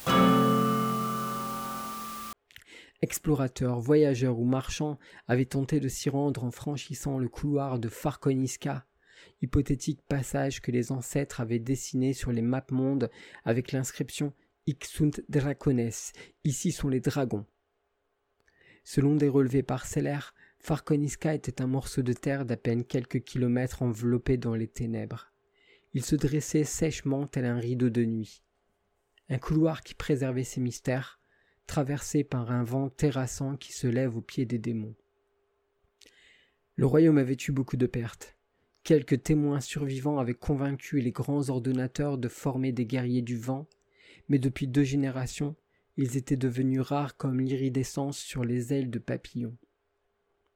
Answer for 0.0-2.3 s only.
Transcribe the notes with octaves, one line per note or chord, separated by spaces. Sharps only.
C3 F3 F#3 A3 C#5 D6 E6 F#7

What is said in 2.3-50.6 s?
Explorateurs, voyageurs ou marchands avaient tenté de s'y rendre en franchissant le couloir de Farkoniska, hypothétique passage que les ancêtres avaient dessiné sur les maps mondes avec l'inscription Ixunt Dracones, ici sont les dragons. Selon des relevés parcellaires, Farkoniska était un morceau de terre d'à peine quelques kilomètres enveloppé dans les ténèbres. Il se dressait sèchement tel un rideau de nuit. Un couloir qui préservait ses mystères, traversé par un vent terrassant qui se lève au pied des démons. Le royaume avait eu beaucoup de pertes. Quelques témoins survivants avaient convaincu les grands ordonnateurs de former des guerriers du vent, mais depuis deux générations, ils étaient devenus rares comme l'iridescence sur les ailes de papillons.